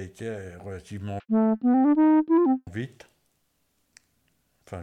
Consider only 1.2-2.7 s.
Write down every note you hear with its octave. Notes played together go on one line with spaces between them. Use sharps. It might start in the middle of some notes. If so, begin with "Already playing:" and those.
A3
B3
C4
D4
D#4
E4
F4
C4